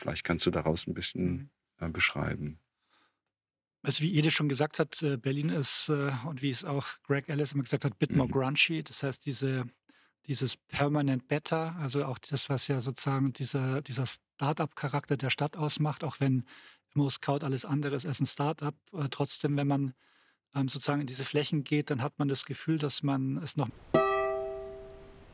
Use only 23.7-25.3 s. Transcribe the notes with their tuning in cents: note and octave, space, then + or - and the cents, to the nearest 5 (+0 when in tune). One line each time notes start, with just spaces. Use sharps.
G4 +0 E5 -30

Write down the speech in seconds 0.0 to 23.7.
Vielleicht kannst du daraus ein bisschen mhm. äh, beschreiben. Also wie Edith schon gesagt hat, äh, Berlin ist, äh, und wie es auch Greg Ellis immer gesagt hat, bit more mhm. grungy. Das heißt, diese, dieses Permanent Better, also auch das, was ja sozusagen dieser, dieser Startup-Charakter der Stadt ausmacht, auch wenn Immo Scout alles andere ist als ein Startup, trotzdem, wenn man ähm, sozusagen in diese Flächen geht, dann hat man das Gefühl, dass man es noch